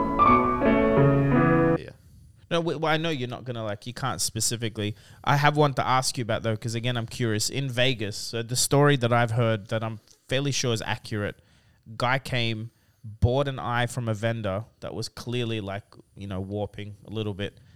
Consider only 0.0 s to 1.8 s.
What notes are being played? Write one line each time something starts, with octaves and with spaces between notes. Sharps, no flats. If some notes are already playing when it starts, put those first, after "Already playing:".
Already playing: E3 A3 C#4 B5
D6
B2 C#6
A3 C#4
C#3
E3 B3